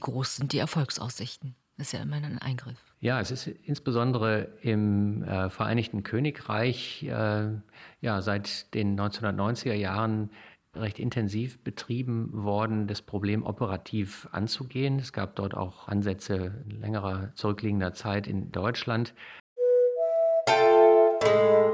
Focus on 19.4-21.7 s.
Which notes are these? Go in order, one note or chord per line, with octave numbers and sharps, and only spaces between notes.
B4
E5
F4 A4 E5 G5
A2 G#3 D#5